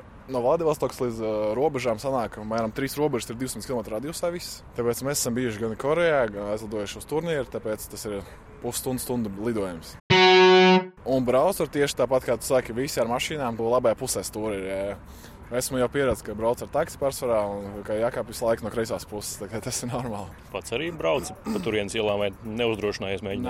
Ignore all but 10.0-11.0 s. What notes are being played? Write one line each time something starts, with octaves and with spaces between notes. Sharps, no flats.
F#3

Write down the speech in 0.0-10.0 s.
No Vladivostokas līdz uh, robežām sanāk, ka apmēram trīs robežas ir 200 km radiusā. Viss. Tāpēc mēs esam bijuši gan Korejā, gan aizlidojuši uz turnīru. Tāpēc tas ir pusstundu stundu lidojums.